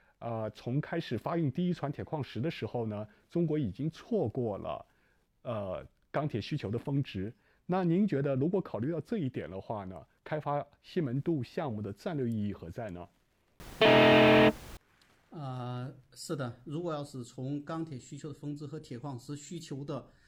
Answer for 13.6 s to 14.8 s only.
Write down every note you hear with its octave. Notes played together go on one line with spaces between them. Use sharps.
A3 D#4